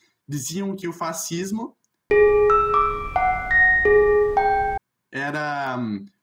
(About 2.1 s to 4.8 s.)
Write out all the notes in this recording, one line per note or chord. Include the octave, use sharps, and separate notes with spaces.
G#4
E6
D6
F#5
A#6
G#4
G5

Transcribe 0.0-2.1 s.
diziam que o fascismo